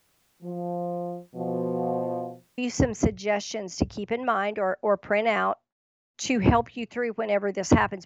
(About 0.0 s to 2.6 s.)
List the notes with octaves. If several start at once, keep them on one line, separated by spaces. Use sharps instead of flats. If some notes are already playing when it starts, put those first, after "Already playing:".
F3
B2 F3